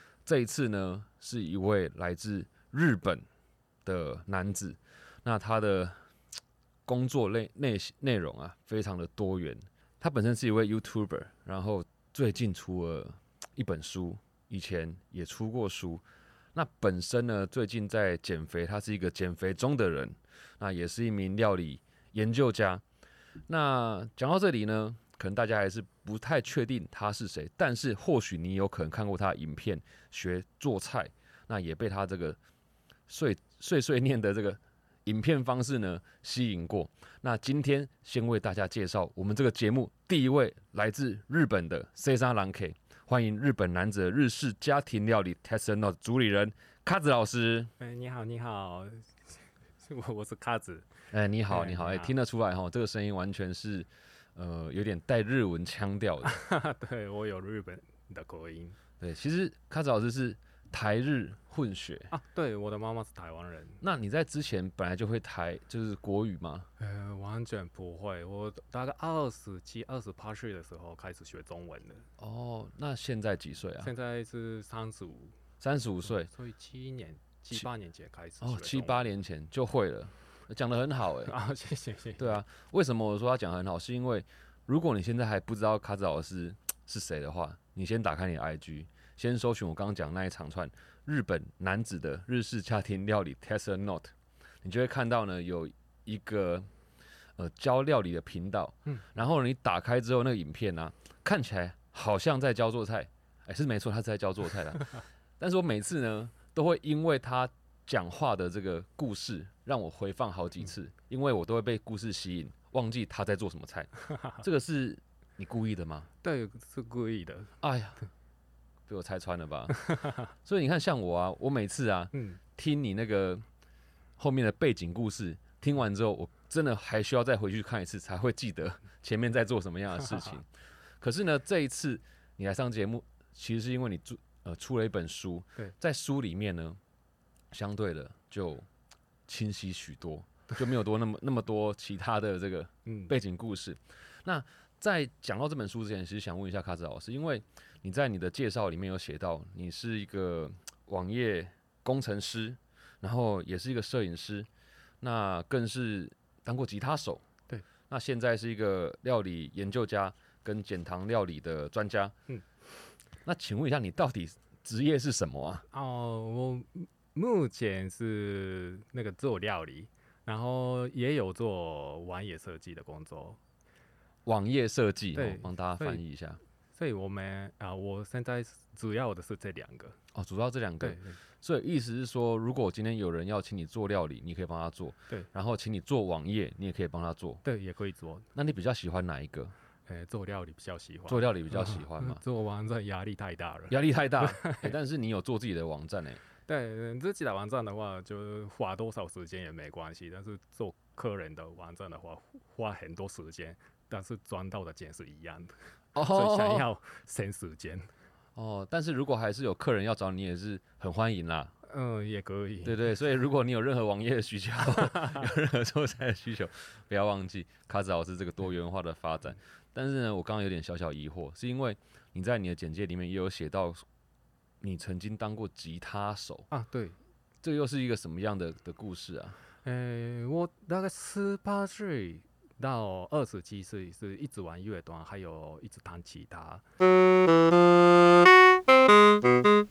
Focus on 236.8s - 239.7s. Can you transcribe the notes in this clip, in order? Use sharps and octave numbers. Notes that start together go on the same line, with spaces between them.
F#3
E3
F3
F#4
C4
G#3
B2
G#3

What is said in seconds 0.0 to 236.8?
这一次呢，是一位来自日本的男子，那他的工作内内内容啊，非常的多元。他本身是一位 YouTuber，然后 最近出了一本书，以前也出过书。那本身呢，最近在减肥，他是一个减肥中的人，那也是一名料理研究家。那讲到这里呢，可能大家还是不太确定他是谁，但是或许你有可能看过他的影片学做菜，那也被他这个碎碎碎念的这个影片方式呢吸引过。那今天先为大家介绍我们这个节目第一位来自日本的 C 三郎 K。欢迎日本男子日式家庭料理 t e s t n o t 主理人 卡子老师。哎，你好，你好，我我是卡子。哎，你好，你好，哎，听得出来哈，这个声音完全是呃有点带日文腔调的。对我有日本的口音。对，其实卡子老师是。台日混血啊，对，我的妈妈是台湾人。那你在之前本来就会台就是国语吗？呃，完全不会。我大概二十七、二十八岁的时候开始学中文的。哦，那现在几岁啊？现在是三十五，三十五岁，所以七年、七八年前开始。哦，七八年前就会了，讲的很好哎。啊，谢谢谢谢。对啊，为什么我说他讲的很好？是因为如果你现在还不知道卡子老师 是谁的话，你先打开你的 IG。先搜寻我刚刚讲那一长串 日本男子的日式家庭料理 Tesla Note，你就会看到呢有一个呃教料理的频道，嗯，然后你打开之后那个影片呢，看起来好像在教做菜，哎，是没错，他是在教做菜的，但是我每次呢都会因为他讲话的这个故事让我回放好几次，因为我都会被故事吸引，忘记他在做什么菜，这个是你故意的吗？对，是故意的。哎呀。被我拆穿了吧？所以你看，像我啊，我每次啊，听你那个后面的背景故事，听完之后，我真的还需要再回去看一次，才会记得前面在做什么样的事情。可是呢，这一次你来上节目，其实是因为你出呃出了一本书，在书里面呢，相对的就清晰许多，就没有多那么那么多其他的这个背景故事。那在讲到这本书之前，其实想问一下卡子老师，因为你在你的介绍里面有写到，你是一个网页工程师，然后也是一个摄影师，那更是当过吉他手。对，那现在是一个料理研究家跟减糖料理的专家。嗯，那请问一下，你到底职业是什么啊？哦，我目前是那个做料理，然后也有做网页设计的工作。网页设计，对，帮大家翻译一下。所以我们啊，我现在主要的是这两个哦，主要这两个。所以意思是说，如果今天有人要请你做料理，你可以帮他做。对，然后请你做网页，你也可以帮他做。对，也可以做。那你比较喜欢哪一个？哎，做料理比较喜欢，做料理比较喜欢嘛？做网站压力太大了，压力太大。哎，但是你有做自己的网站哎。对，自己的网站的话，就花多少时间也没关系。但是做客人的网站的话，花很多时间，但是赚到的钱是一样的。哦，所以想要省时间。哦，但是如果还是有客人要找你，也是很欢迎啦。嗯，也可以。对对，所以如果你有任何网页的需求， 有任何做菜的需求，不要忘记卡子老师这个多元化的发展。但是呢，我刚刚有点小小疑惑，是因为你在你的简介里面也有写到。你曾经当过吉他手啊？对，这又是一个什么样的的故事啊？呃，我大概十八岁到二十七岁是一直玩乐团，还有一直弹吉他。